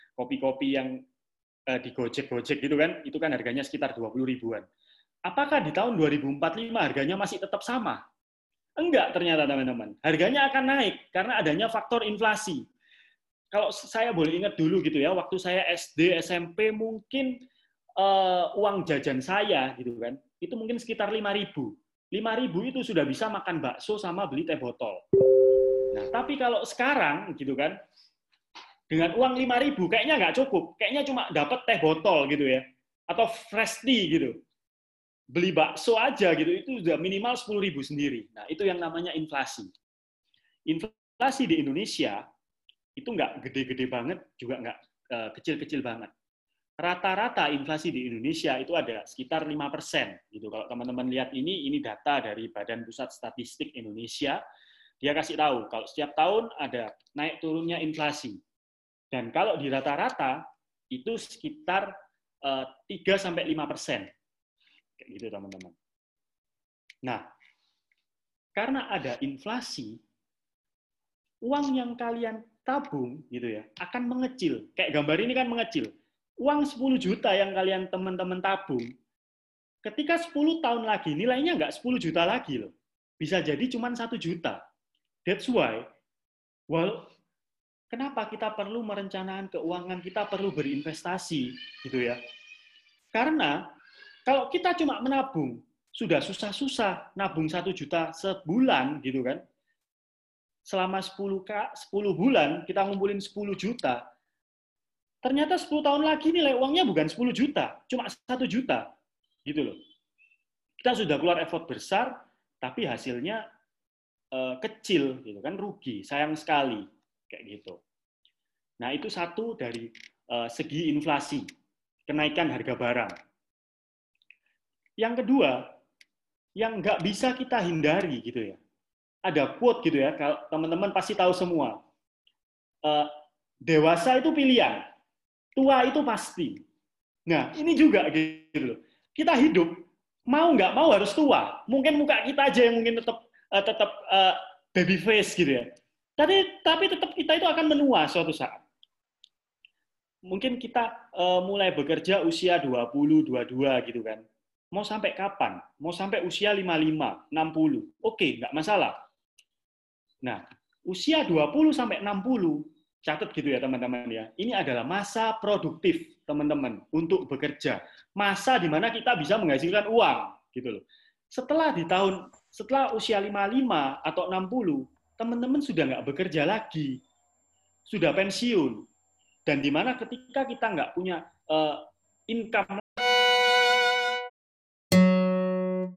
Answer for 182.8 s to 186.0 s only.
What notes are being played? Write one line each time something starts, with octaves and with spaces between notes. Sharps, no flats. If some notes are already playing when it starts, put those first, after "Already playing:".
B4 F#5
F#3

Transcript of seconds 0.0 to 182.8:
kopi-kopi yang eh, di Gojek Gojek gitu kan, itu kan harganya sekitar 20 ribuan. Apakah di tahun 2045 harganya masih tetap sama? Enggak ternyata teman-teman. Harganya akan naik karena adanya faktor inflasi. Kalau saya boleh ingat dulu gitu ya, waktu saya SD, SMP mungkin uh, uang jajan saya gitu kan, itu mungkin sekitar 5 ribu. 5 ribu itu sudah bisa makan bakso sama beli teh botol. Nah, tapi kalau sekarang gitu kan, dengan uang 5 ribu kayaknya nggak cukup. Kayaknya cuma dapat teh botol gitu ya. Atau fresh tea gitu. Beli bakso aja gitu, itu sudah minimal 10 ribu sendiri. Nah, itu yang namanya inflasi. Inflasi di Indonesia itu nggak gede-gede banget, juga nggak uh, kecil-kecil banget. Rata-rata inflasi di Indonesia itu ada sekitar 5 persen. Gitu. Kalau teman-teman lihat ini, ini data dari Badan Pusat Statistik Indonesia. Dia kasih tahu, kalau setiap tahun ada naik turunnya inflasi. Dan kalau di rata-rata itu sekitar uh, eh, 3 sampai 5 persen. Kayak gitu teman-teman. Nah, karena ada inflasi, uang yang kalian tabung gitu ya akan mengecil. Kayak gambar ini kan mengecil. Uang 10 juta yang kalian teman-teman tabung, ketika 10 tahun lagi nilainya nggak 10 juta lagi loh. Bisa jadi cuma 1 juta. That's why, well, Kenapa kita perlu merencanakan keuangan, kita perlu berinvestasi, gitu ya? Karena kalau kita cuma menabung, sudah susah-susah nabung satu juta sebulan, gitu kan? Selama 10, 10 bulan, kita ngumpulin 10 juta, ternyata 10 tahun lagi nilai uangnya bukan 10 juta, cuma satu juta, gitu loh. Kita sudah keluar effort besar, tapi hasilnya eh, kecil, gitu kan, rugi, sayang sekali kayak gitu. Nah itu satu dari uh, segi inflasi, kenaikan harga barang. Yang kedua, yang nggak bisa kita hindari gitu ya. Ada quote gitu ya, kalau teman-teman pasti tahu semua. Uh, dewasa itu pilihan, tua itu pasti. Nah ini juga gitu loh. Kita hidup mau nggak mau harus tua. Mungkin muka kita aja yang mungkin tetap uh, tetap uh, baby face gitu ya. Tapi tapi tetap kita itu akan menua suatu saat. Mungkin kita uh, mulai bekerja usia 20, 22 gitu kan. Mau sampai kapan? Mau sampai usia 55, 60. Oke, nggak masalah. Nah, usia 20 sampai 60, catat gitu ya teman-teman ya. Ini adalah masa produktif teman-teman untuk bekerja. Masa di mana kita bisa menghasilkan uang gitu loh. Setelah di tahun setelah usia 55 atau 60, teman-teman sudah nggak bekerja lagi, sudah pensiun, dan di mana ketika kita nggak punya uh, income